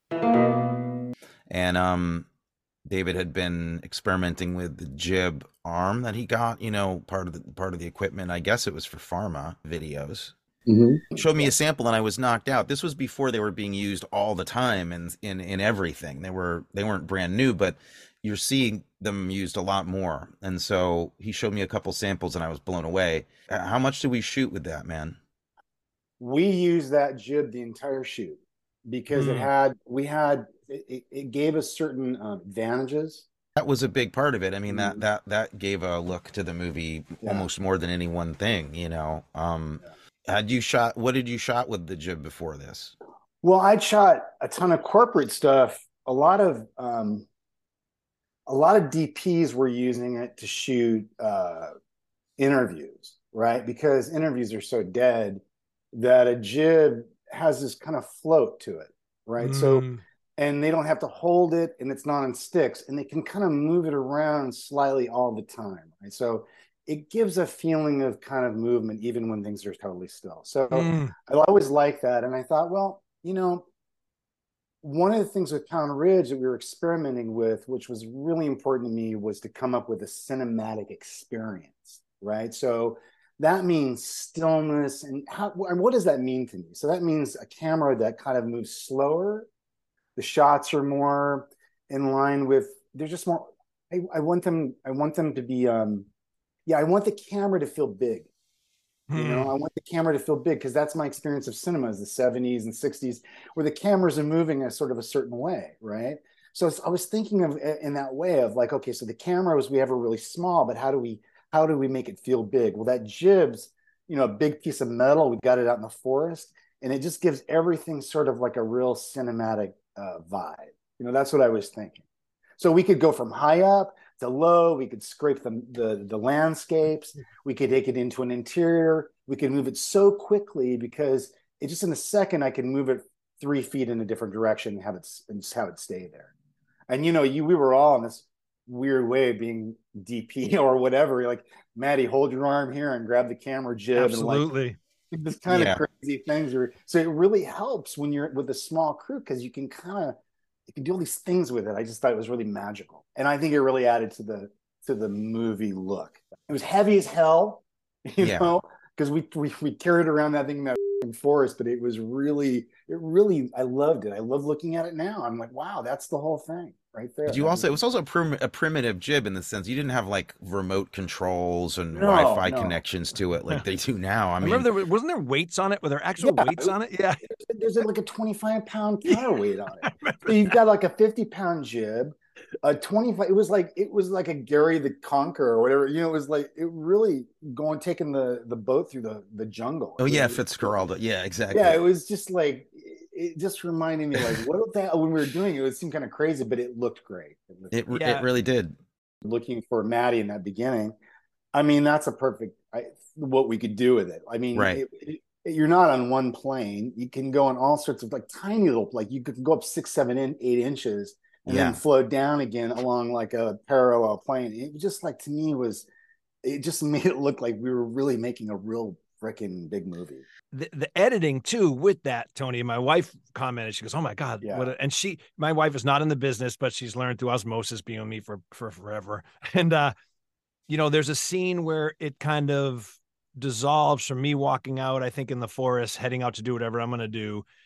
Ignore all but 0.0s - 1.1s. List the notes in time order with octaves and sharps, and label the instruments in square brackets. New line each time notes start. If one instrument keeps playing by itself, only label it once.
[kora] E3
A#3
B2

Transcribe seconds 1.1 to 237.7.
and um. David had been experimenting with the jib arm that he got, you know, part of the part of the equipment. I guess it was for pharma videos Mhm. showed me a sample and I was knocked out. This was before they were being used all the time and in, in everything. They were they weren't brand new, but you're seeing them used a lot more. And so he showed me a couple samples and I was blown away. Uh, How much do we shoot with that, man? We used that jib the entire shoot because it Hmm. had we had it, it- gave us certain um, advantages. That was a big part of it. I mean that Mhm. that that gave a look to the movie Yeah. almost more than any one thing, you know. Um had you shot what did you shot with the jib before this? Well, I'd shot a ton of corporate stuff. A lot of um, a lot of DPs were using it to shoot uh, interviews, right? Because interviews are so dead that a jib has this kind of float to it, right? So Mm. and they don't have to hold it and it's not on sticks and they can kind of move it around slightly all the time right so it gives a feeling of kind of movement even when things are totally still so Mm. i always like that and i thought well you know one of the things with Pound Ridge that we were experimenting with, which was really important to me, was to come up with a cinematic experience, right? So that means stillness and how what does that mean to me so that means a camera that kind of moves slower the shots are more in line with they're just more I, I want them i want them to be um yeah i want the camera to feel big. You know hmm. i want the camera to feel big because that's my experience of cinema is the 70s and 60s where the cameras are moving a sort of a certain way right so i was thinking of in that way of like okay so the camera was we have a really small but how do we how do we make it feel big? Well, that jib's, you know, a big piece of metal. We got it out in the forest, and it just gives everything sort of like a real cinematic uh, vibe. You know, that's what I was thinking. So we could go from high up to low. We could scrape the, the, the landscapes. We could take it into an interior. We could move it so quickly because it just in a second I can move it three feet in a different direction and have it and just have it stay there. And you know, you we were all in this weird way of being DP or whatever. You're like, Matty, hold your arm here and grab the camera jib. Absolutely. And like, this kind yeah. of crazy things. Are, so it really helps when you're with a small crew because you can kind of you can do all these things with it. I just thought it was really magical, and I think it really added to the to the movie look. It was heavy as hell, you yeah. know, because we, we we carried around that thing that forest, but it was really it really I loved it. I love looking at it now. I'm like, wow, that's the whole thing right there. Did you also it was also a, prim, a, primitive jib in the sense you didn't have like remote controls and no, Wi-Fi no. connections to it like they do now. I, I mean, remember there wasn't there weights on it? Were there actual yeah, weights on it? Yeah, there's like a 25 pound counterweight on it. So you've got like a 50 pound jib, a 25. It was like it was like a Gary the Conqueror or whatever. You know, it was like it really going taking the the boat through the the jungle. Oh yeah, Fitzcarraldo. Yeah, exactly. Yeah, it was just like it just reminded me like what that when we were doing it, it seemed kind of crazy, but it looked great. It, looked it, it, really did. Looking for Matty in that beginning, I mean that's a perfect I, what we could do with it. I mean, right. It, you're not on one plane. You can go on all sorts of like tiny little like you could go up six, seven, in, eight inches and yeah. then float down again along like a parallel plane. It just like to me was it just made it look like we were really making a real freaking big movie. The, the editing too with that, Tony. My wife commented. She goes, "Oh my god!" Yeah. What a, and she, my wife, is not in the business, but she's learned through osmosis, being with me for for forever. And uh, you know, there's a scene where it kind of dissolves from me walking out. I think in the forest, heading out to do whatever I'm going to do,